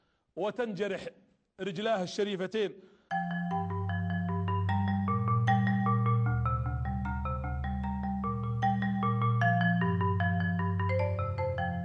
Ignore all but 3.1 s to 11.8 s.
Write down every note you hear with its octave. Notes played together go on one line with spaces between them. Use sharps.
F3 G5
F3
G2 G5
G2
F3
F3
G2
G2
G3 A#5
G3
A#2
A#2
G3 G5
G3
A#2
A#2
D2
C3
D2
G3
D2 A#5
C3
D2
G3
G3 A#5
G3
A#2
A#2
G3 G5
G3
A#2
A#2
F3 F5
F3
G2
G2
F3
F3
G2
G2
C5
F2 D5
C3
F2 C5
F3 G5